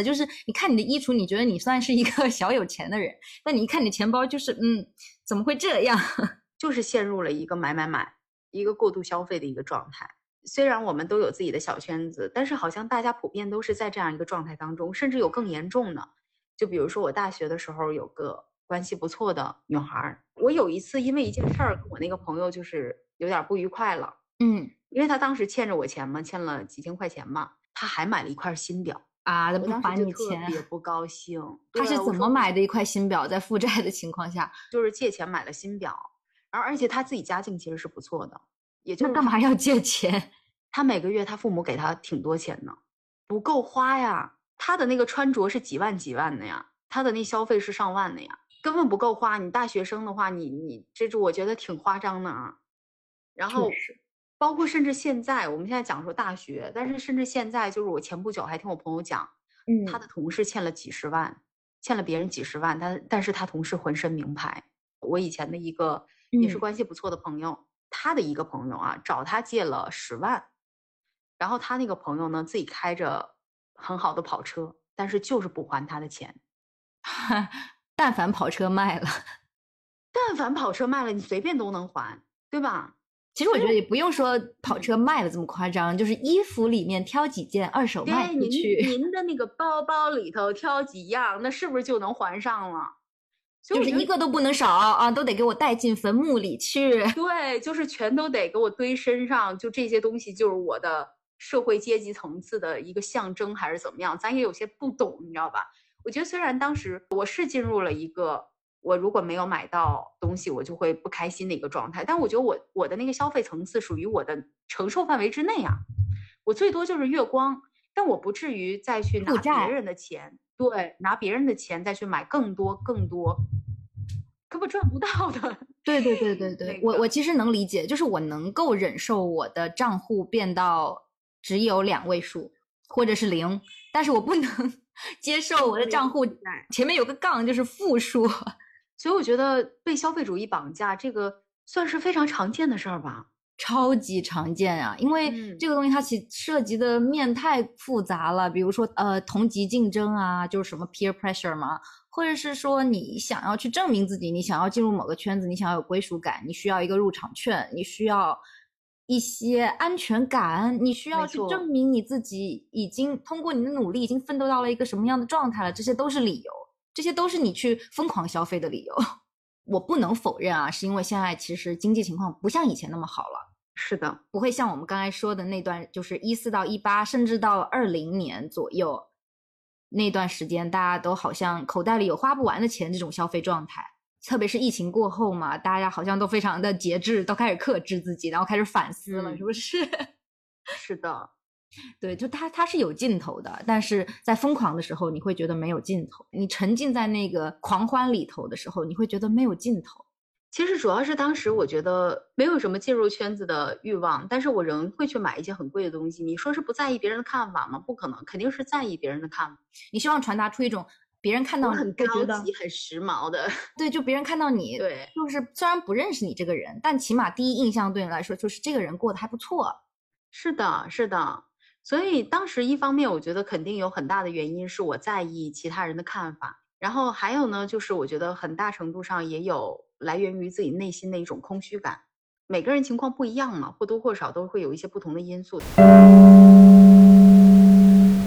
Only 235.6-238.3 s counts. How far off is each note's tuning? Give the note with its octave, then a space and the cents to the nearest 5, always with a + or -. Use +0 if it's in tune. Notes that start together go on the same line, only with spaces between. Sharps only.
G3 -20 G#4 +0 E5 +40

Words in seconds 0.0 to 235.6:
就是你看你的衣橱，你觉得你算是一个小有钱的人，但你一看你的钱包，就是嗯，怎么会这样？就是陷入了一个买买买、一个过度消费的一个状态。虽然我们都有自己的小圈子，但是好像大家普遍都是在这样一个状态当中，甚至有更严重的。就比如说我大学的时候有个关系不错的女孩儿，我有一次因为一件事儿跟我那个朋友就是有点不愉快了，嗯因为他当时欠着我钱嘛，欠了几千块钱嘛，他还买了一块新表，啊，他我不还你当时就特别，不高兴。他是怎么买的一块新表？在负债的情况下，就是借钱买了新表，然后而且他自己家境其实是不错的，也就干嘛要借钱？他每个月他父母给他挺多钱呢，不够花呀。他的那个穿着是几万几万的呀，他的那消费是上万的呀，根本不够花。你大学生的话，你你这就我觉得挺夸张的啊。然后包括甚至现在，我们现在讲说大学，但是甚至现在，就是我前不久还听我朋友讲，嗯他的同事欠了几十万，欠了别人几十万，但但是他同事浑身名牌。我以前的一个也是嗯关系不错的朋友，他的一个朋友啊，找他借了十万，然后他那个朋友呢自己开着很好的跑车，但是就是不还他的钱。但凡跑车卖了，但凡跑车卖了，你随便都能还，对吧？其实我觉得也不用说跑车卖了这么夸张，就是衣服里面挑几件二手卖出去，您的那个包包里头挑几样，那是不是就能还上了？就是一个都不能少啊，都得给我带进坟墓里去。对，就是全都得给我堆身上，就这些东西就是我的社会阶级层次的一个象征，还是怎么样？咱也有些不懂，你知道吧？我觉得虽然当时我是进入了一个我如果没有买到东西，我就会不开心的一个状态，但我觉得我我的那个消费层次属于我的承受范围之内啊，我最多就是月光，但我不至于再去拿别人的钱，对，拿别人的钱再去买更多更多，根本赚不到的。对对对对对， 那个我我其实能理解，就是我能够忍受我的账户变到只有两位数或者是零，但是我不能接受我的账户前面有个杠就是负数。所以我觉得被消费主义绑架，这个算是非常常见的事儿吧。超级常见啊，因为嗯这个东西它其涉及的面太复杂了，比如说呃同级竞争啊，就是什么 peer pressure 嘛，或者是说你想要去证明自己，你想要进入某个圈子，你想要有归属感，你需要一个入场券，你需要一些安全感，你需要去证明你自己已经通过你的努力，已经奋斗到了一个什么样的状态了，这些都是理由，这些都是你去疯狂消费的理由。我不能否认啊，是因为现在其实经济情况不像以前那么好了。是的，不会像我们刚才说的那段，就是一四到一八，甚至到二零年左右那段时间，大家都好像口袋里有花不完的钱这种消费状态。特别是疫情过后嘛，大家好像都非常的节制，都开始克制自己，然后开始反思了，嗯是不是？是的，对，就它它是有尽头的，但是在疯狂的时候，你会觉得没有尽头；你沉浸在那个狂欢里头的时候，你会觉得没有尽头。其实主要是当时我觉得没有什么进入圈子的欲望，但是我仍会去买一些很贵的东西。你说是不在意别人的看法吗？不可能，肯定是在意别人的看法。你希望传达出一种别人看到你很高级、很时髦的，对，就别人看到你，对，就是虽然不认识你这个人，但起码第一印象对你来说就是这个人过得还不错。是的，是的。所以当时一方面，我觉得肯定有很大的原因是我在意其他人的看法，然后还有呢，就是我觉得很大程度上也有来源于自己内心的一种空虚感。每个人情况不一样嘛，或多或少都会有一些不同的因素。